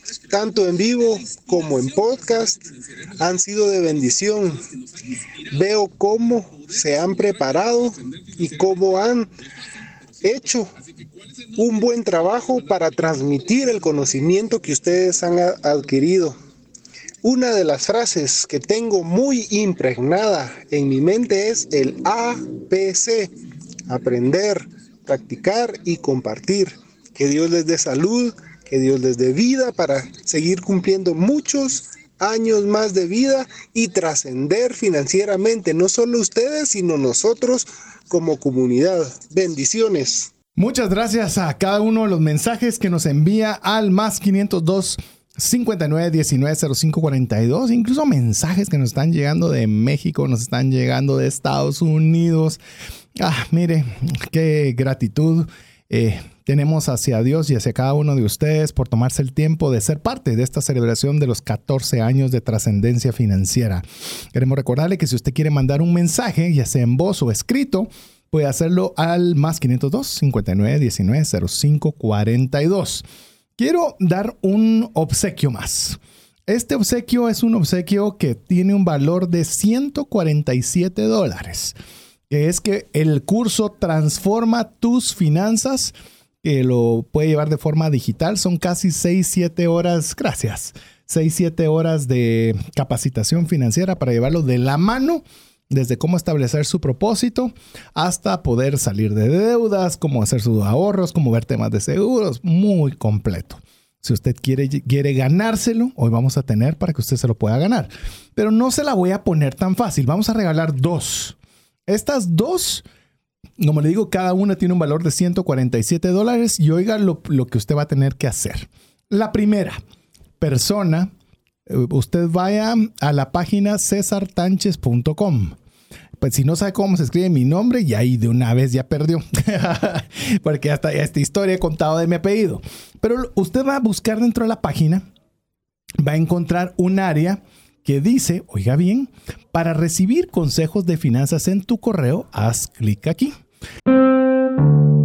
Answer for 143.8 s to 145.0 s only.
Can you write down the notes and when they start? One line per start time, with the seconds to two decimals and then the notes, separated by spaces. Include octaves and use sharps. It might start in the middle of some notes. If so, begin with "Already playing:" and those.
143.88 C4
144.58 D2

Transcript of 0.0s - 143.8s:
tanto en vivo como en podcast, han sido de bendición. Veo cómo se han preparado y cómo han hecho un buen trabajo para transmitir el conocimiento que ustedes han adquirido. Una de las frases que tengo muy impregnada en mi mente es el APC, aprender, practicar y compartir. Que Dios les dé salud, que Dios les dé vida para seguir cumpliendo muchos años más de vida y trascender financieramente, no solo ustedes, sino nosotros como comunidad. Bendiciones. Muchas gracias a cada uno de los mensajes que nos envía al más 502 59 19 05 42, incluso mensajes que nos están llegando de México, nos están llegando de Estados Unidos. Ah, mire, qué gratitud. Eh, tenemos hacia Dios y hacia cada uno de ustedes por tomarse el tiempo de ser parte de esta celebración de los 14 años de trascendencia financiera. Queremos recordarle que si usted quiere mandar un mensaje, ya sea en voz o escrito, puede hacerlo al más 502 59 19 05 42. Quiero dar un obsequio más. Este obsequio es un obsequio que tiene un valor de 147 dólares, que es que el curso Transforma tus finanzas que lo puede llevar de forma digital. Son casi 6, 7 horas, gracias, 6, 7 horas de capacitación financiera para llevarlo de la mano desde cómo establecer su propósito hasta poder salir de deudas, cómo hacer sus ahorros, cómo ver temas de seguros, muy completo. Si usted quiere, quiere ganárselo, hoy vamos a tener para que usted se lo pueda ganar. Pero no se la voy a poner tan fácil. Vamos a regalar dos. Estas dos como le digo, cada una tiene un valor de 147 dólares y oiga lo, que usted va a tener que hacer. La primera persona, eh, usted vaya a la página cesartanches.com. Pues si no sabe cómo se escribe mi nombre, y ahí de una vez ya perdió. Porque hasta esta historia he contado de mi apellido. Pero usted va a buscar dentro de la página, va a encontrar un área que dice, oiga bien, para recibir consejos de finanzas en tu correo, haz clic aquí.